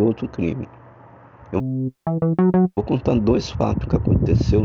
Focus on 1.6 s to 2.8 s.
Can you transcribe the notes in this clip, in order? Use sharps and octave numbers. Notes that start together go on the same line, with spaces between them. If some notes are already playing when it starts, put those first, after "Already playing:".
Already playing: C3
E3
E3
F#3
F#3